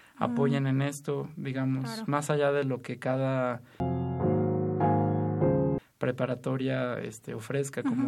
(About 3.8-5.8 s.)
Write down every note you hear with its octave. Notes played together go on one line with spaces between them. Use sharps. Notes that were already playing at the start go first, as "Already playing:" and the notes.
Already playing: F2 C3 F#3 F5 G#5
G#2 D#3 F#3 A#3
G#2 D#3 F#3 A#3 F5 G#5
D#2 C#3 F3 G#3 G#4 C5